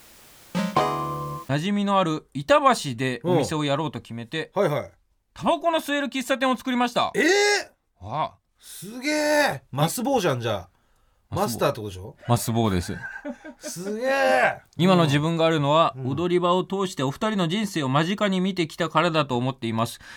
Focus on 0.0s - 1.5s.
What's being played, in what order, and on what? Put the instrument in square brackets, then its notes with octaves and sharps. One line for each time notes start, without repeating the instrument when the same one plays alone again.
[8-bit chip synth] F3 F#3 G#3
[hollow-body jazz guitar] D2 D#5 [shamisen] E3 B3 [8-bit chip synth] E4 G#4 [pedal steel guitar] C6 D6